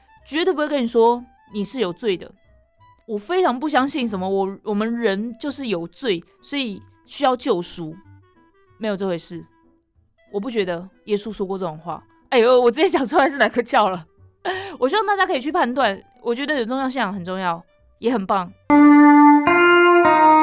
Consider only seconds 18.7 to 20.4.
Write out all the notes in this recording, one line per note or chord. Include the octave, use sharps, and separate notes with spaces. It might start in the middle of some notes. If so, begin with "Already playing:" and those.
Already playing: D4
F4
D#4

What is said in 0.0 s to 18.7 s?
绝对不会跟你说你是有罪的。我非常不相信什么我我们人就是有罪，所以需要救赎，没有这回事。我不觉得耶稣说过这种话。哎呦，我直接讲出来是哪个教了。我希望大家可以去判断。我觉得有宗教信仰很重要，也很棒。